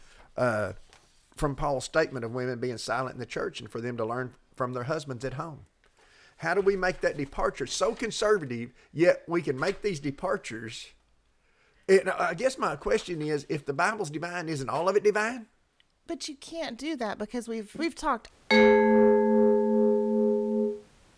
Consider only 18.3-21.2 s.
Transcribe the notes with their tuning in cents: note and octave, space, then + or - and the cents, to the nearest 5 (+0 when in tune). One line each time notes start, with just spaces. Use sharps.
A3 +0 G#4 +0 C5 -25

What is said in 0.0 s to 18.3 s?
uh, from Paul's statement of women being silent in the church and for them to learn from their husbands at home. How do we make that departure so conservative, yet we can make these departures? And uh, I guess my question is if the Bible's divine, isn't all of it divine? But you can't do that because we've we've talked